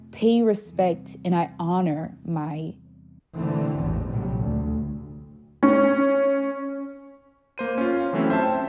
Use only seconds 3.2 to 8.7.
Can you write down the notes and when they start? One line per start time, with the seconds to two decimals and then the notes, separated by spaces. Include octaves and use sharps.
3.36 B2 D3 E3 A3 C4
3.79 A1 E2 A2
4.09 A#1 A2 C3 F#3 G3
4.38 D2
5.63 C#4
7.58 A#3 C5 D#7
7.78 C#4 F4
8.13 E3 F#3 A3 C4 C#4 E4
8.30 C5 E5 G5 A5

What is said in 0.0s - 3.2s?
pay respect and I honor my